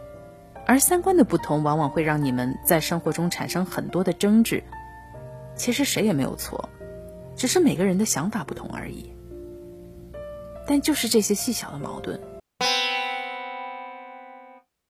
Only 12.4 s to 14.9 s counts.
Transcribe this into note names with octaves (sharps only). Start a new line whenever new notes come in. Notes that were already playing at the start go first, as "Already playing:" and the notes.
B3 C4